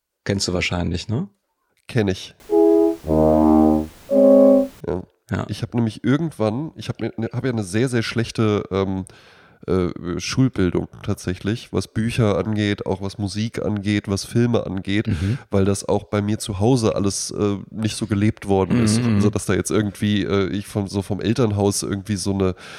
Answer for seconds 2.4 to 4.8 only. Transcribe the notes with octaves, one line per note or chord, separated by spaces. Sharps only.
E4 G#4
D#2
G#3 C4 C#5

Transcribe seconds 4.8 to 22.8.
Ja. Ja. Ich habe nämlich irgendwann, ich habe hab ja eine sehr, sehr schlechte ähm, äh, Schulbildung tatsächlich, was Bücher angeht, auch was Musik angeht, was Filme angeht, Mhm. weil das auch bei mir zu Hause alles äh, nicht so gelebt worden ist. Mhm. Also dass da jetzt irgendwie äh, ich vom so vom Elternhaus irgendwie so eine,